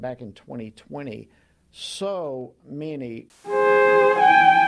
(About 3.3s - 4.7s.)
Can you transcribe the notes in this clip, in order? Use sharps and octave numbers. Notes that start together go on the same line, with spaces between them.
G#4 C5
G5 G#5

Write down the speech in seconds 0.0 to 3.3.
back in 2020. So many